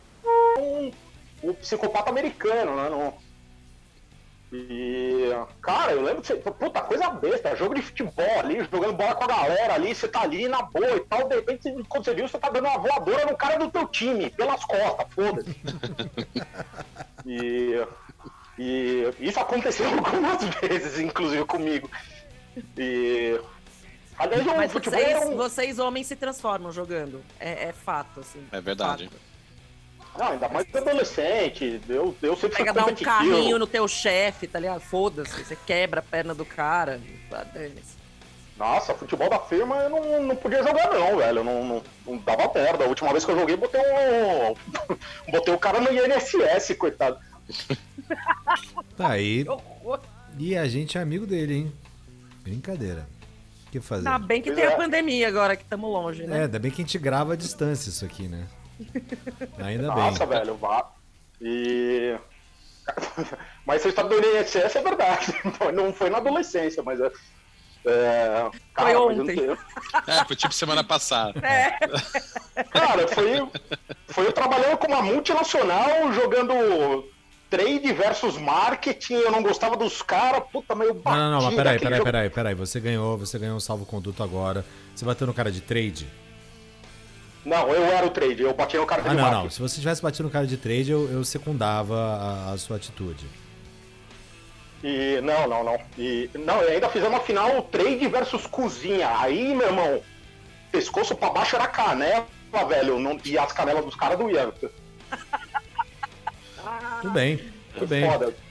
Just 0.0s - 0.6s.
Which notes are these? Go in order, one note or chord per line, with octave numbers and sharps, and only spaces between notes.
A#4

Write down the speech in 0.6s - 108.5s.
um, um psicopata americano, né? Não- E, cara, eu lembro que você, puta, coisa besta, jogo de futebol ali, jogando bola com a galera ali, você tá ali na boa e tal, de repente, quando você viu, você tá dando uma voadora no cara do teu time, pelas costas, foda-se. e, e isso aconteceu algumas vezes, inclusive comigo. E. Aliás, o Mas futebol vocês, um- vocês homens se transformam jogando. É, é fato, assim. É verdade. Fato. Não, ainda mais adolescente. Eu, eu sempre Pega dar um carrinho no teu chefe, tá ligado? Foda-se, você quebra a perna do cara. Tá, dane-se. Nossa, futebol da firma eu não, não podia jogar não, velho. Eu Não, não, não dava merda. A última vez que eu joguei, botei um. botei o cara no INSS, coitado. Tá aí. E a gente é amigo dele, hein? Brincadeira. O que fazer? Ainda bem que Pois tem é. a pandemia agora, que estamos longe, É, né? ainda bem que a gente grava à distância isso aqui, né? Ainda bem. Nossa, velho, vá. E. Mas essa história do INSS é verdade. Não foi na adolescência, mas é. é... Foi eu não ontem. tenho- É, foi tipo semana passada. É, Cara, foi, foi eu trabalhando com uma multinacional, jogando trade versus marketing, eu não gostava dos caras, puta, meio Não, não, não, mas peraí, peraí, jogo. peraí, peraí. Você ganhou, você ganhou um salvo-conduto agora. Você bateu no cara de trade? Não, eu era o trade, eu bati no cara de Ah, não, não. Se você tivesse batido no cara de trade, eu, eu secundava a, a sua atitude. E não, não, não. E não, e ainda fizemos uma final trade versus cozinha. Aí, meu irmão, pescoço pra baixo era canela, velho, não, e as canelas dos caras doíam. Tudo bem, tudo bem. Foda.